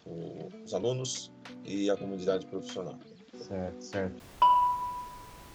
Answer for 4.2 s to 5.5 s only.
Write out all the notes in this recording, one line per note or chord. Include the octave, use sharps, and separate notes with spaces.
B5